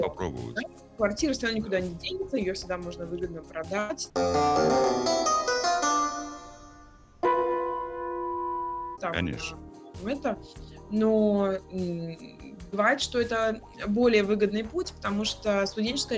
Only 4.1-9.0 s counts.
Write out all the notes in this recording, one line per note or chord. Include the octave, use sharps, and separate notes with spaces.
F2
D3
D#2
C3
B2
E4
D#5
B4
F4
D4
F4 B4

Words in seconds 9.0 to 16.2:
там, Конечно. э, это, но м, бывает, что это более выгодный путь, потому что студенческая